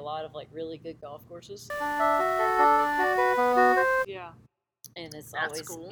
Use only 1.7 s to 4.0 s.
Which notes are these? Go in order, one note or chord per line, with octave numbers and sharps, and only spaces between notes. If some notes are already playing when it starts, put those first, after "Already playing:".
Already playing: D5
D4
E5
F#4
A4
D4
D5
F#4
B4
B3
F#4
C5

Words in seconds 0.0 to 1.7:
lot of like really good golf courses.